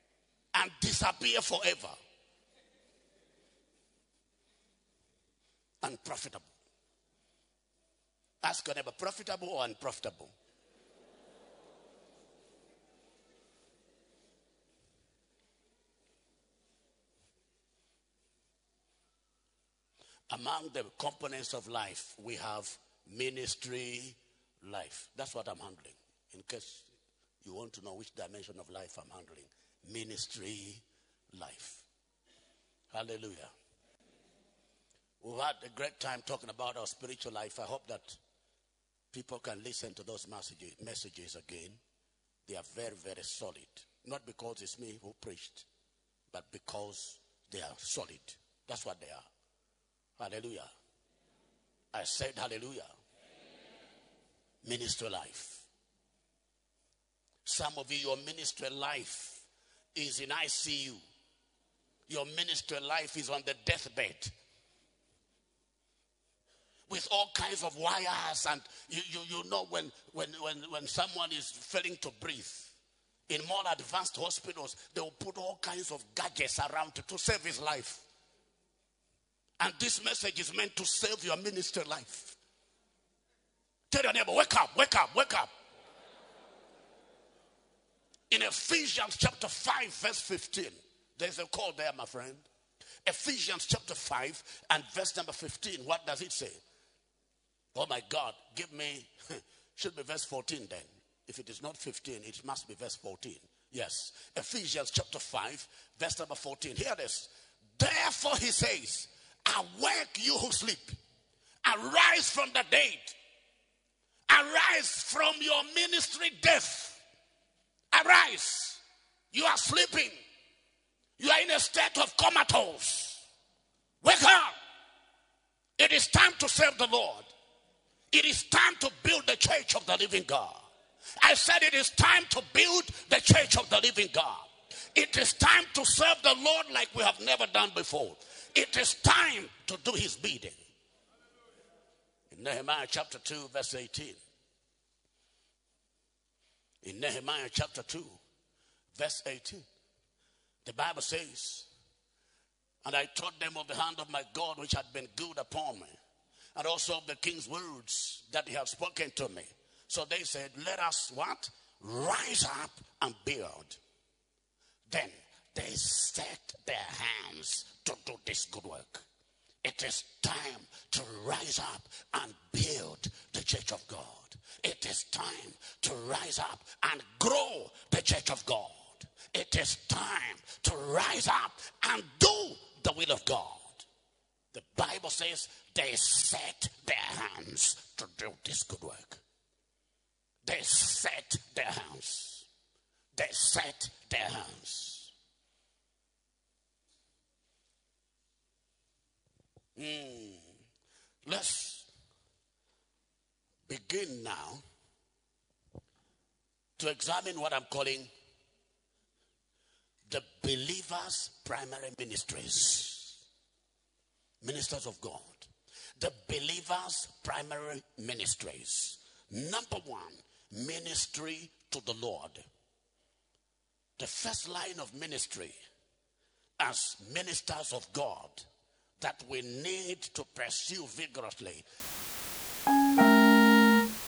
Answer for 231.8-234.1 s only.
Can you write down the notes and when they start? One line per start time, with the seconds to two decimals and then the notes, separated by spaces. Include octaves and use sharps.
232.67 C#4 G#5
232.98 A3 A#4 E5 G5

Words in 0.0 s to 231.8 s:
and disappear forever unprofitable ask your neighbor profitable or unprofitable among the components of life, we have ministry life. That's what I'm handling. In case you want to know which dimension of life I'm handling, ministry life. Hallelujah. We've had a great time talking about our spiritual life. I hope that people can listen to those messages, messages again. They are very, very solid. Not because it's me who preached, but because they are solid. That's what they are. Hallelujah. I said hallelujah. Ministry life. Some of you, your ministry life is in ICU. Your ministry life is on the deathbed with all kinds of wires and you, you, you know when, when, when, when someone is failing to breathe in more advanced hospitals they will put all kinds of gadgets around to, to save his life and this message is meant to save your ministry life. Tell your neighbor, wake up, wake up, wake up. In Ephesians chapter 5, verse 15, there's a call there, my friend. Ephesians chapter 5 and verse number 15, what does it say? Oh my God, give me, should be verse 14 then. If it is not 15, it must be verse 14. Yes. Ephesians chapter 5, verse number 14. Hear this. Therefore, he says, Awake, you who sleep. Arise from the dead. Arise from your ministry death. Arise. You are sleeping. You are in a state of comatose. Wake up. It is time to serve the Lord. It is time to build the church of the living God. I said it is time to build the church of the living God. It is time to serve the Lord like we have never done before. It is time to do his bidding. In Nehemiah chapter 2, verse 18. In Nehemiah chapter 2, verse 18, the Bible says, And I taught them of the hand of my God which had been good upon me, and also of the king's words that he had spoken to me. So they said, Let us what? Rise up and build. Then they set their hands to do this good work. It is time to rise up and build the church of God. It is time to rise up and grow the church of God. It is time to rise up and do the will of God. The Bible says they set their hands to do this good work. They set their hands. They set their hands. Mm. Let's begin now to examine what I'm calling the believers' primary ministries. Ministers of God. The believers' primary ministries. Number one, ministry to the Lord. The first line of ministry as ministers of God that we need to pursue vigorously